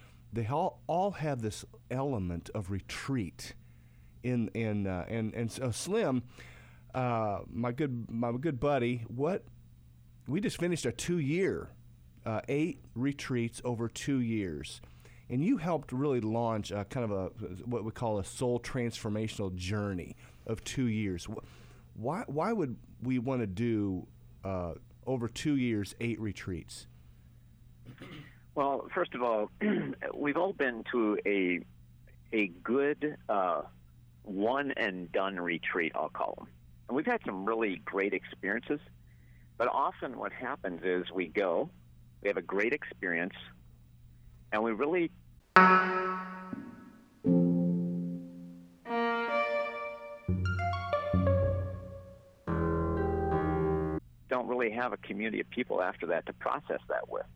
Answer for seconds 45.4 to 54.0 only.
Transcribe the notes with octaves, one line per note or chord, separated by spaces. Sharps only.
F#3
F3 C4 A4
A#3
D5
F#2
F6
F5
C#6
D5
F#2
C#5
B1
E1
G4
D#2